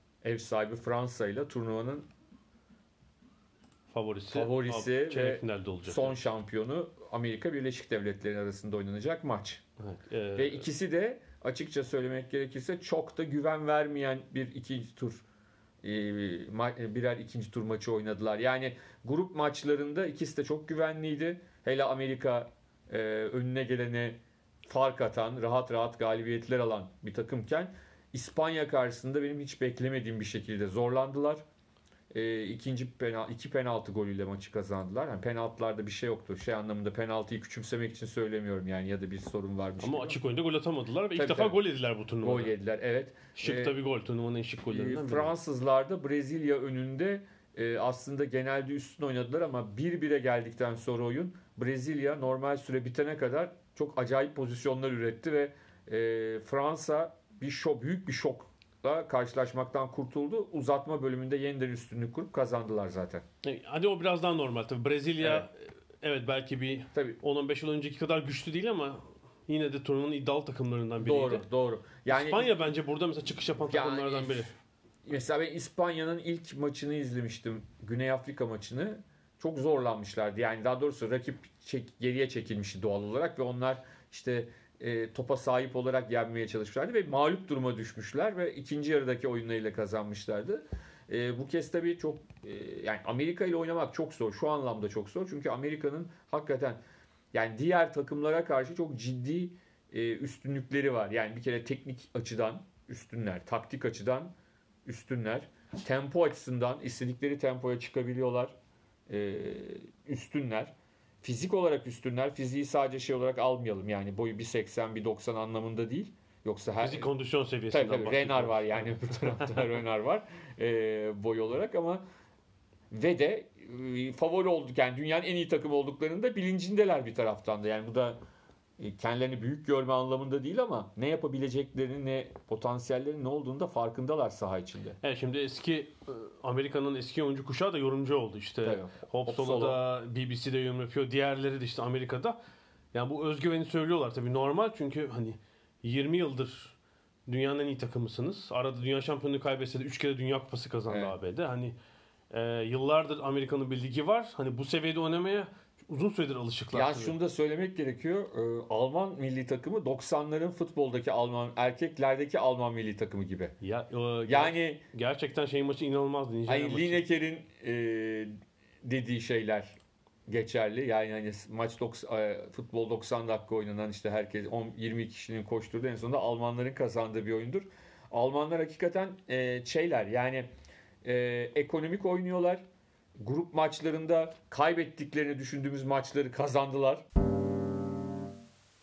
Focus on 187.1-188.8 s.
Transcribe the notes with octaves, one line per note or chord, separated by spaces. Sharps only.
G2 C#3 A#3